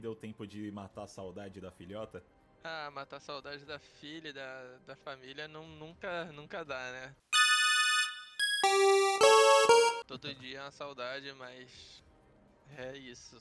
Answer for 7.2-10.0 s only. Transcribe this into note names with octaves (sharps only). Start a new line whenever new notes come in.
D#6 F#6 A6
G#6
G4
A4 C#5
A#4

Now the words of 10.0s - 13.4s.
Todo dia é uma saudade, mas é isso.